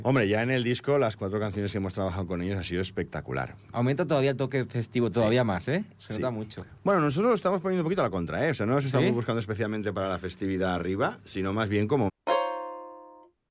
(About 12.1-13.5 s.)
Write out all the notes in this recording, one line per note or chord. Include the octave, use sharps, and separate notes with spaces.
D#4 F4 C5 C#5